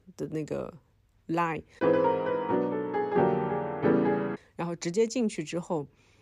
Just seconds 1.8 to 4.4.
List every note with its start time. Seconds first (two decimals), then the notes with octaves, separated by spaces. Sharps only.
1.81 G#2 E3 G#3 C4 B4
1.93 B4
2.04 A#4
2.26 B4
2.49 B2 F#3 B3 D4 A#4
2.72 A4
2.94 G#4
3.12 G#4
3.15 F2 D3 F#3 A#3 G4
3.49 G#4
3.82 E2 C#3 E3 G3 B3 A4
4.05 G#4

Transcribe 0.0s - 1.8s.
的那个 line，